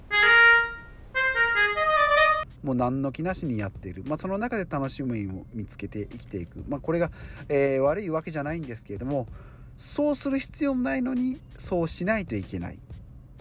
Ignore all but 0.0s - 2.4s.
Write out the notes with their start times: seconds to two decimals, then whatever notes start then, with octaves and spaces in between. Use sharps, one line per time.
0.12 G#4
0.23 A#4
1.15 C5
1.36 A#4
1.56 G#4
1.76 D#5
1.87 D#5
1.96 D5
2.10 D5
2.17 D#5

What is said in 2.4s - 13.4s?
もう何の気なしにやっている、まあ、その中で楽しみを見つけて生きていく、まあ、これが、えー、悪いわけじゃないんですけれどもそうする必要もないのにそうしないといけない。